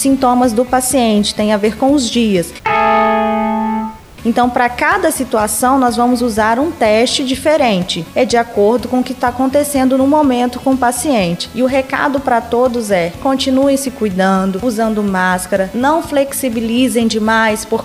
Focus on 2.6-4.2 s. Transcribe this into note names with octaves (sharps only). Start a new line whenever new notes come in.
A3 G#4 A4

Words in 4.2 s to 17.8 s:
Então, para cada situação, nós vamos usar um teste diferente, é de acordo com o que está acontecendo no momento com o paciente. E o recado para todos é: continuem se cuidando, usando máscara, não flexibilizem demais por